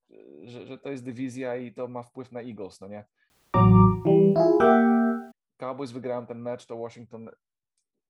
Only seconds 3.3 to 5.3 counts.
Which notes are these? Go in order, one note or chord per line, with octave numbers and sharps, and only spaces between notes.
A1 E2 F#3 A#5 D6
E3 G3
E4 F4 G#4
A#3 G4 E5 F#5 G5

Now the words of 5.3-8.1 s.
Cowboys wygrają ten mecz, to Washington